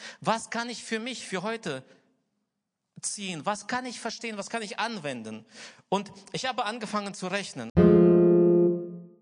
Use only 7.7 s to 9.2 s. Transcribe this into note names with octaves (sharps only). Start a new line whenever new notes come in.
F3 G#3 A3